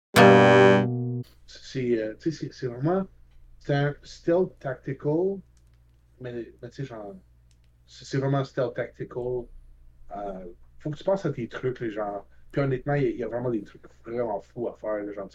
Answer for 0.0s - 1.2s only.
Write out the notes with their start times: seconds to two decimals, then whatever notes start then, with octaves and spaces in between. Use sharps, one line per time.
0.16 G2 B2 G3 A#3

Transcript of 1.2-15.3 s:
c'est, euh, tu sais, c'est vraiment, c'est un stealth tactical, mais, tu sais, genre, c'est vraiment stealth tactical. Euh, faut que tu penses à tes trucs, les gens. Puis honnêtement, il y, a vraiment des trucs vraiment fous à faire, les gens, tu